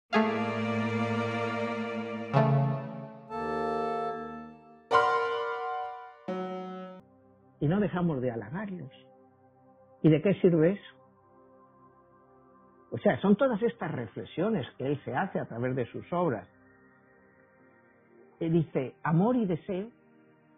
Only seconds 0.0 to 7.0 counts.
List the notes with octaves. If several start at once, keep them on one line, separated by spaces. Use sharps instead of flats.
A2 A3 A#3 G#4 D5 F5
C#3 E3 A3
D#2 A#3 A4 A5
A#4 D5 F#5 B5 C6 F6
F#3